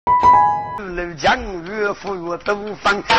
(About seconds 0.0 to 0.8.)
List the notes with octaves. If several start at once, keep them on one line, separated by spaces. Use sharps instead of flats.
B5
B5
G#5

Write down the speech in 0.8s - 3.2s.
楼江月富裕都分，